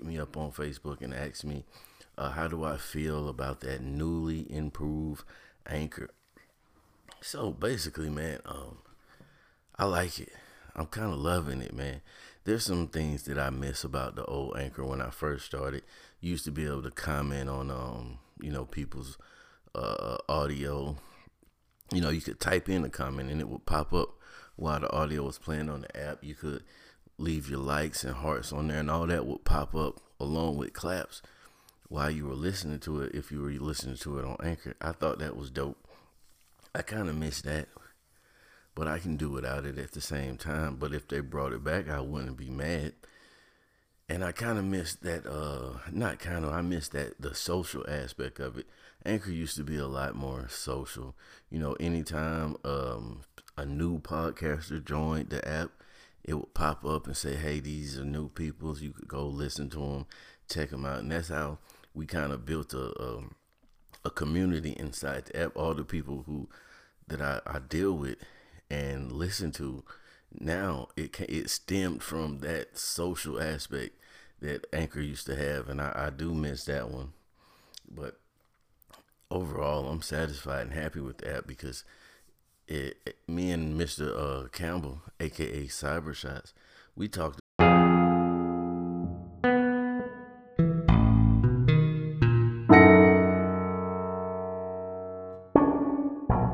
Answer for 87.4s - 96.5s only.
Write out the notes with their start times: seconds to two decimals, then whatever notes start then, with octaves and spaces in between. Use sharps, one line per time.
87.59 F2 G#4 F5
89.44 B3
90.59 E3
90.88 A1
91.44 B2
91.68 D#3
92.22 A#2
92.69 F#2 D#4 A4 F#5 A#6 C#7
95.55 C#4 D4
96.29 A#1 B2 F#3